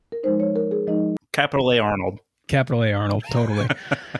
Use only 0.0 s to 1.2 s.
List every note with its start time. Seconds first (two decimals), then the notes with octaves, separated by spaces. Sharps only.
0.12 A#4
0.23 F3 G#3 D#4 C5
0.40 C#5
0.56 A#4
0.71 G#4
0.87 F3 G#3 D#4 D#5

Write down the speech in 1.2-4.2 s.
Capital A Arnold. Capital A Arnold, totally.